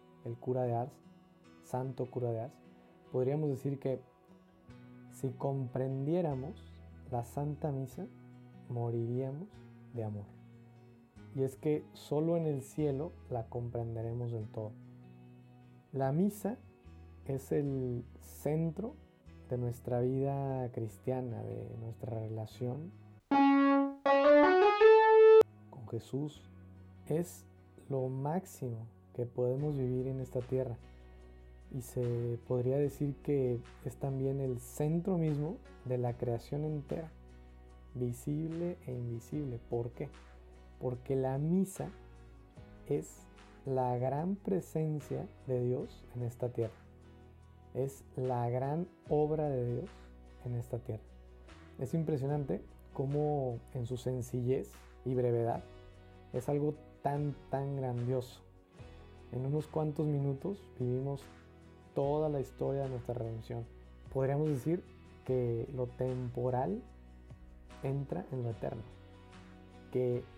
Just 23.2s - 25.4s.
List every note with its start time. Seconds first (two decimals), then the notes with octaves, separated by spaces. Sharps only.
23.31 C#4
24.06 C#4
24.24 D4
24.43 F#4
24.62 G#4
24.80 A4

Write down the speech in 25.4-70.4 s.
con Jesús, es lo máximo que podemos vivir en esta tierra. Y se podría decir que es también el centro mismo de la creación entera, visible e invisible. ¿Por qué? Porque la misa es la gran presencia de Dios en esta tierra. Es la gran obra de Dios en esta tierra. Es impresionante cómo en su sencillez y brevedad es algo tan, tan grandioso. En unos cuantos minutos vivimos toda la historia de nuestra redención. Podríamos decir que lo temporal entra en lo eterno. Que